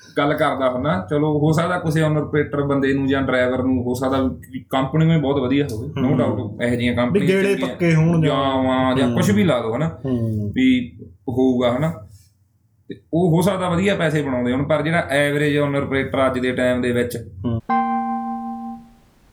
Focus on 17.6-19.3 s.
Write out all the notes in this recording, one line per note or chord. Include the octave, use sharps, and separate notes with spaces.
A#3 G5 C6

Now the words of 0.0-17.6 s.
ਗੱਲ ਕਰਦਾ ਹੁੰਨਾ ਚਲੋ ਹੋ ਸਕਦਾ ਕਿਸੇ ਓਨਰ ਆਪਰੇਟਰ ਬੰਦੇ ਨੂੰ ਜਾਂ ਡਰਾਈਵਰ ਨੂੰ ਹੋ ਸਕਦਾ ਕੰਪਨੀ ਵੀ ਬਹੁਤ ਵਧੀਆ ਹੋਵੇ ਨੋ ਡਾਊਟ ਇਹੋ ਜਿਹੀਆਂ ਵੀ ਕੰਪਨੀਆਂ ਗੇੜੇ ਪੱਕੇ ਹੋਣ ਜਾਂ ਜਾਂ ਕੁਝ ਵੀ ਲਾ ਦੋ ਹਨਾ। ਵੀ ਹੋਊਗਾ ਹਨਾ। ਤੇ ਉਹ ਹੋ ਸਕਦਾ ਵਧੀਆ ਪੈਸੇ ਬਣਾਉਂਦੇ ਹੁਣ ਪਰ ਜਿਹੜਾ ਐਵਰੇਜ ਓਨਰ ਆਪਰੇਟਰ ਅੱਜ ਦੇ ਟਾਈਮ ਦੇ ਵਿੱਚ